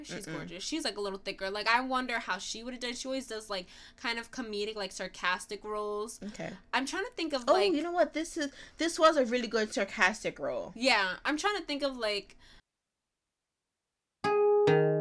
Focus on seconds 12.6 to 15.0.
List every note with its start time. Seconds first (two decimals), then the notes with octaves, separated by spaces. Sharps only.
14.24 G#4
14.67 D#3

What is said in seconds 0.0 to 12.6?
She's Mm-mm. gorgeous. She's like a little thicker. Like I wonder how she would have done. She always does like kind of comedic, like sarcastic roles. Okay. I'm trying to think of Oh, like Oh, you know what? This is this was a really good sarcastic role. yeah. I'm trying to think of like